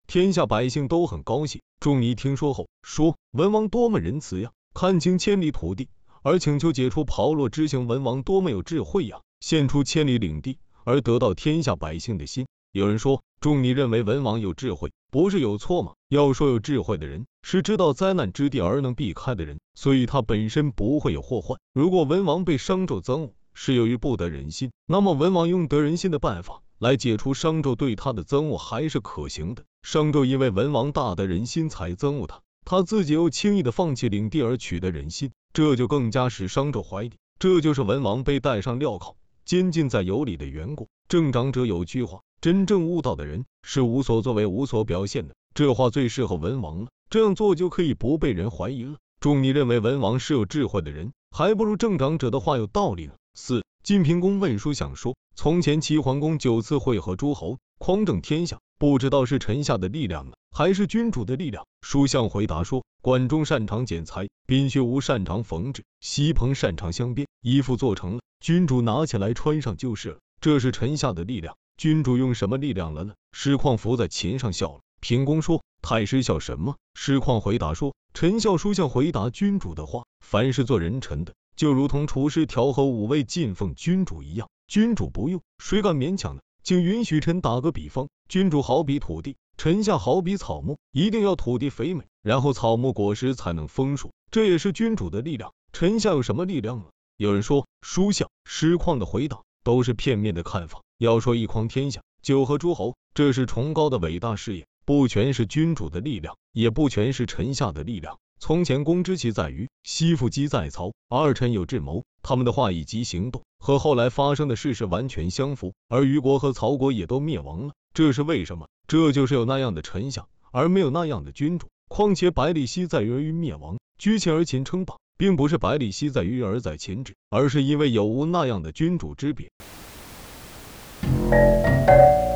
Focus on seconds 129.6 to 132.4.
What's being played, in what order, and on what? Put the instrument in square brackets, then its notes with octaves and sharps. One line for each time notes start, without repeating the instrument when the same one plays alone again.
[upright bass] F1 C3
[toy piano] D#4 D5 E5
[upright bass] F#1 C3 [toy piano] E5
[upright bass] A#1 [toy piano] C#5 D5 F#5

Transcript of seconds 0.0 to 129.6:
天下百姓都很高兴。仲尼听说后说：“文王多么仁慈呀，看清千里土地，而请求解除炮烙之刑，文王多么有智慧呀，献出千里领地，而得到天下百姓的心。”有人说，仲尼认为文王有智慧，不是有错吗？要说有智慧的人。是知道灾难之地而能避开的人，所以他本身不会有祸患。如果文王被商纣憎恶，是由于不得人心，那么文王用得人心的办法来解除商纣对他的憎恶还是可行的。商纣因为文王大得人心才憎恶他，他自己又轻易的放弃领地而取得人心，这就更加使商纣怀疑。这就是文王被戴上镣铐，监禁在有里的缘故。正长者有句话：真正悟道的人是无所作为、无所表现的。这话最适合文王了。这样做就可以不被人怀疑了。仲尼认为文王是有智慧的人，还不如正长者的话有道理呢。四晋平公问书想说：从前齐桓公九次会合诸侯，匡正天下，不知道是臣下的力量呢，还是君主的力量？书相回答说：管仲擅长剪裁，宾学无擅长缝制，西彭擅长镶边，衣服做成了，君主拿起来穿上就是了。这是臣下的力量。君主用什么力量了呢？师旷伏在琴上笑了。平公说。太师笑什么？师旷回答说：“臣笑书相回答君主的话。凡是做人臣的，就如同厨师调和五味进奉君主一样。君主不用，谁敢勉强呢？请允许臣打个比方：君主好比土地，臣下好比草木，一定要土地肥美，然后草木果实才能丰硕。这也是君主的力量。臣下有什么力量呢？有人说，书相、师旷的回答都是片面的看法。要说一匡天下，九合诸侯，这是崇高的伟大事业。不全是君主的力量，也不全是臣下的力量。从前公之奇在于，西父姬在曹，二臣有智谋，他们的话以及行动和后来发生的事是完全相符，而虞国和曹国也都灭亡了。这是为什么？这就是有那样的臣下，而没有那样的君主。况且百里奚在于而于灭亡，居秦而秦称霸，并不是百里奚在于而在秦止，而是因为有无那样的君主之别。